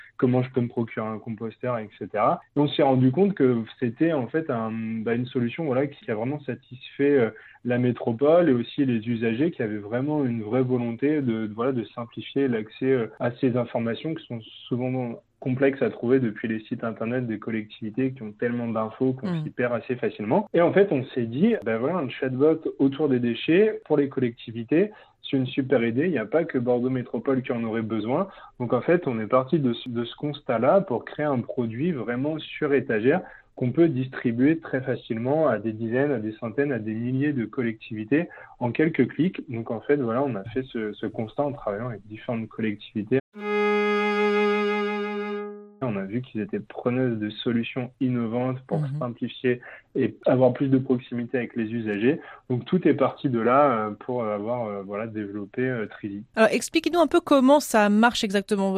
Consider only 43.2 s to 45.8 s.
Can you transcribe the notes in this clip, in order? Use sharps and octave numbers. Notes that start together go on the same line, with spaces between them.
G#3 G#4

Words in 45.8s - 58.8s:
On a vu qu'ils étaient preneuses de solutions innovantes pour mhm. simplifier et avoir plus de proximité avec les usagers. Donc tout est parti de là euh, pour avoir euh, voilà développé euh, Trizy. Alors expliquez-nous un peu comment ça marche exactement.